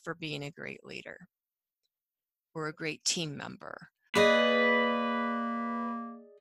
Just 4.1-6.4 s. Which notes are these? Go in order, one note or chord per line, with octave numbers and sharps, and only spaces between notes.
A#3 G#4 B4 D5 D#5